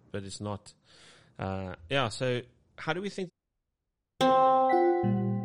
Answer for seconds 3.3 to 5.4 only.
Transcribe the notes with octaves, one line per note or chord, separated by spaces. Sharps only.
C4
F4 F#5 B6
A#2 G3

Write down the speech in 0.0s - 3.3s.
but it's not. Uh, yeah. So, how do we think